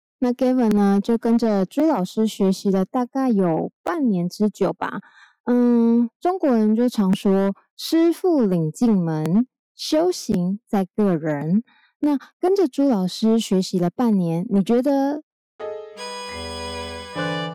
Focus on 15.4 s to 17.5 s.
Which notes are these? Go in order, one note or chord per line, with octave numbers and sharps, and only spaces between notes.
G#4 A4 D#5
G3 B4 G#6
E2 B6 C7
D3 E3 C5 D5 F#6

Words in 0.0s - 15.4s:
那 Gavin 呢，就跟着朱老师学习了大概有半年之久吧。嗯，中国人就常说“师傅领进门，修行在个人”。那跟着朱老师学习了半年，你觉得，